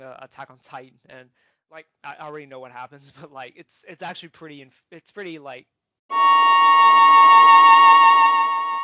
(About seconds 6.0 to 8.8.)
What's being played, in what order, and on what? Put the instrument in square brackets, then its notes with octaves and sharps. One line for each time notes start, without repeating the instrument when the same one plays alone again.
[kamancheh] A#5 C#6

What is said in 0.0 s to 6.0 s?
a, Attack on Titan and like I already know what happens, but like it's it's actually pretty inf- it's pretty like